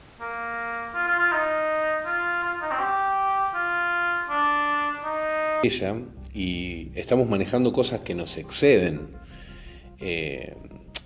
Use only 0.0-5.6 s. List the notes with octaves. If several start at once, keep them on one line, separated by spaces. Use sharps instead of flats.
A#3
F4
F4
F4
D#4
F4
F4
D#4
C4
G4
F4
D4
D#4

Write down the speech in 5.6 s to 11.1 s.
ella y estamos manejando cosas que nos exceden. Eh,